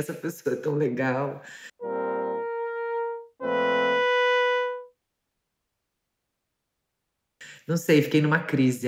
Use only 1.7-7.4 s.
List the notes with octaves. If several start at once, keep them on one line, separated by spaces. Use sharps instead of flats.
A#2 G3 C4 A#4
A#2 F3 A3 C4 B4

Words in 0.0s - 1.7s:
Essa pessoa é tão legal.